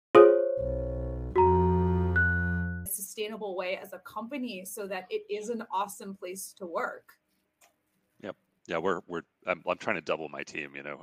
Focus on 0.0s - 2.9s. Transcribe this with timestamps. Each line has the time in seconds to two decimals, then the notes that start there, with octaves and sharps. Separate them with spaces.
0.15 F4 G#4 C5 C#5
0.59 B1
1.36 F2 F3 F#4 A#5
2.16 F#6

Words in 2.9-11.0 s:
sustainable way as a company so that it is an awesome place to work. Yep. Yeah, we're we're I'm, I'm trying to double my team. You know,